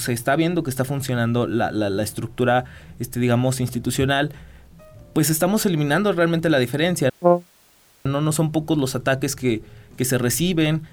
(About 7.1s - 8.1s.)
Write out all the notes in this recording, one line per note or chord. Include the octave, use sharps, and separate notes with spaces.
F3